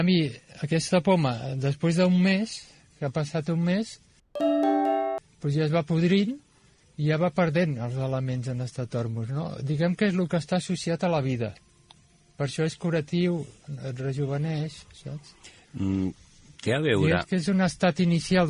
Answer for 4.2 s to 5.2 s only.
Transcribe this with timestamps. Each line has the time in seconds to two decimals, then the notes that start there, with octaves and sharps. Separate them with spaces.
4.35 D5
4.40 D4 E5
4.63 G4 G5
4.85 G4 E5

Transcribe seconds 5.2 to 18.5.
doncs ja es va podrint i ja va perdent els elements en estat ormus. No? Diguem que és el que està associat a la vida. Per això és curatiu, et rejuveneix, saps? mm, té a veure... Diguem que és un estat inicial